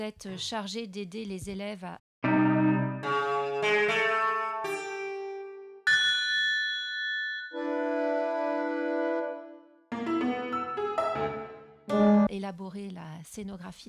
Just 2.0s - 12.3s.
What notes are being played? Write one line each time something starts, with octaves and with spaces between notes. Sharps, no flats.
C3 G3 D#4
C#3
G#3
A3
G4
F#6 A6
D4 E4 B4
A#3
E4
B3
E6
G#4
E5
D2
G#3 D4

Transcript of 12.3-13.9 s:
élaborer la scénographie